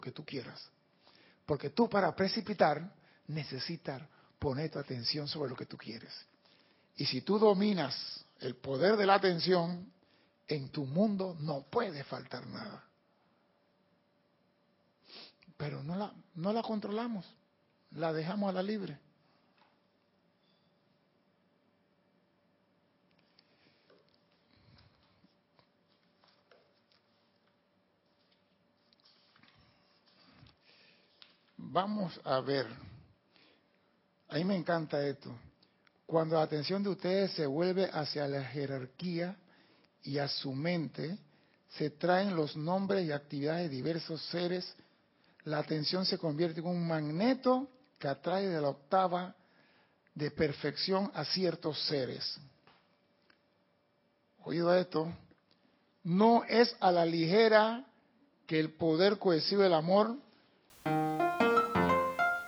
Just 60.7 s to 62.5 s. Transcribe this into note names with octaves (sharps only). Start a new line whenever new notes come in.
D#3
F4
A#3
E6
F2
C5
F5